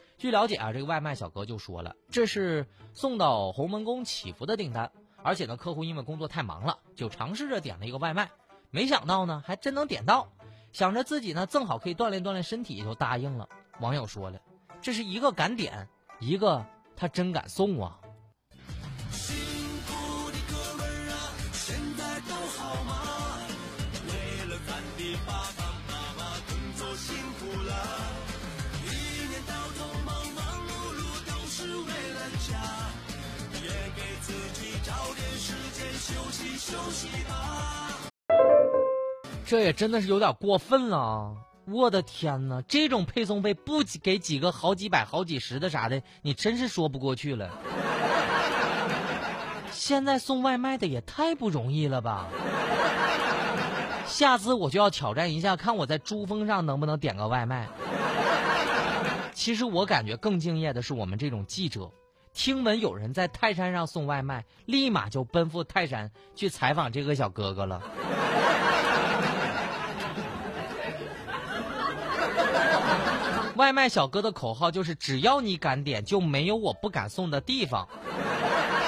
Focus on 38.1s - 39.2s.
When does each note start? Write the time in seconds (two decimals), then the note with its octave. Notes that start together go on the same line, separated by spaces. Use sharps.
38.30 E5
38.39 C5
38.45 E5
38.49 D5
38.59 C5
38.74 C5